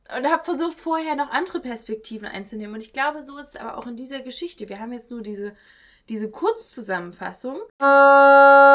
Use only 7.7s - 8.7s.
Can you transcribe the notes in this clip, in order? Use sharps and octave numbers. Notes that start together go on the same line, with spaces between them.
C#4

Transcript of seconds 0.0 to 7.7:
Und habe versucht, vorher noch andere Perspektiven einzunehmen. Und ich glaube, so ist es aber auch in dieser Geschichte. Wir haben jetzt nur diese, diese Kurzzusammenfassung.